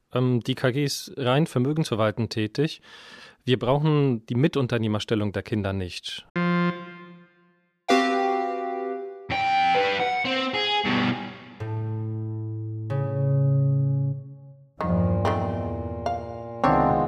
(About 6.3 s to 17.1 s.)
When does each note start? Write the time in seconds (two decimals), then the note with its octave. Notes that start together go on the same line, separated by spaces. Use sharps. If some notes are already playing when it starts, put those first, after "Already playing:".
6.36 F3
7.88 C4 F#4 G4 B4 F5 G5
9.30 F2 G5
9.75 G3 B4
10.00 F#5
10.25 C4
10.54 G#4
10.84 G2 B2
11.60 A2
12.90 C#3
14.81 E2 G2 A#2 D#3 F3
15.25 E2 D#3 A3 C4
16.06 F5
16.64 C2 D#3 G#3 B3 C4 D4 F4 C#5